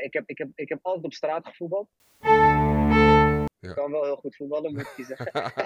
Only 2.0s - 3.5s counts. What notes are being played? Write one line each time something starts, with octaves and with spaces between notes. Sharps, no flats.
D2 D3 A4
A4